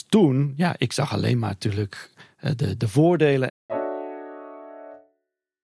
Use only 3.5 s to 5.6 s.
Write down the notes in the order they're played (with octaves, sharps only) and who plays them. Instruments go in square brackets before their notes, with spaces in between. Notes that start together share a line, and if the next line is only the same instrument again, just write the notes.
[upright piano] D4 F#4 A4 C#5 D#5 E5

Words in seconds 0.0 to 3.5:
toen, ja, ik zag alleen maar natuurlijk eh, de, de voordelen